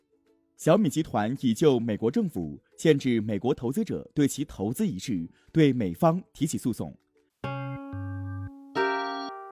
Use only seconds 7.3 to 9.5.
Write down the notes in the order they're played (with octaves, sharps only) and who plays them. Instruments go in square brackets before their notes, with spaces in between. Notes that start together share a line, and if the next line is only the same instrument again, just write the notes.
[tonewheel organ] C3 [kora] C#4
[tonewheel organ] G2
[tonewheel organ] C#4 F5 [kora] G4 A#4 E5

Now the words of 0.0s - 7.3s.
小米集团已就美国政府限制美国投资者对其投资一事，对美方提起诉讼，